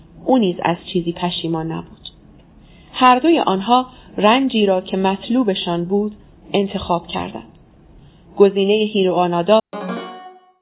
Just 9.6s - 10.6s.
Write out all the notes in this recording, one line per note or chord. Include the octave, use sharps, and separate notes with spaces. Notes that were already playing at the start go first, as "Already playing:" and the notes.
G#3
F#3
A#3
F#4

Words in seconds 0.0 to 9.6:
او نیز از چیزی پشیمان نبود. هر دوی آنها رنجی را که مطلوبشان بود انتخاب کردند. گزینه هیرو